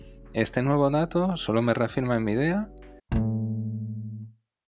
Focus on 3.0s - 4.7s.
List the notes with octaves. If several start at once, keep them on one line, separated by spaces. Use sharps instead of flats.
A2 G#3